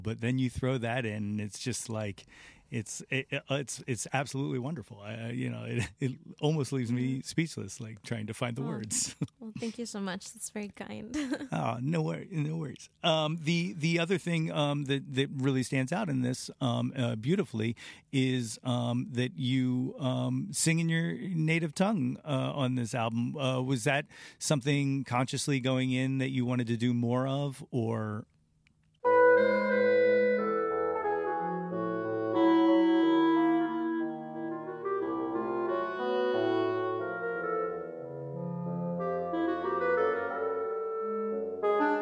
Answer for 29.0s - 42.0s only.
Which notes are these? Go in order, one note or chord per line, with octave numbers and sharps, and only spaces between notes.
A2 B4
G#3 C5
A2 B4
G#3
E2 A4
E2
A4
E2 G#4
F#4
F3
A2 F#4
A2
F#3 E4
F#3
D#3
A#3
F4
A#3 E4
D#3
A#2 E4
F4
A#2 F#4
G4
C2 E4
A3 F4
F#3 F#4
B3
A2
A2
F3 A#4
A#4
E2
A4
E2
C#3
F3
F2
F3 G4
F2 E4
F#4
A#3 G4
B4
F#2 A4
A#4
G3 A4
G3
G#3
F#2
G#3 G#4
D4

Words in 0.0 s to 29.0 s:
but then you throw that in, it's just like it's it, it's it's absolutely wonderful. I, you know, it it almost leaves me mm-hmm. speechless, like trying to find the oh, words. well, thank you so much. That's very kind. oh, no worries, no worries. Um, the the other thing um, that that really stands out in this um, uh, beautifully is um, that you um, sing in your native tongue uh, on this album. Uh, was that something consciously going in that you wanted to do more of, or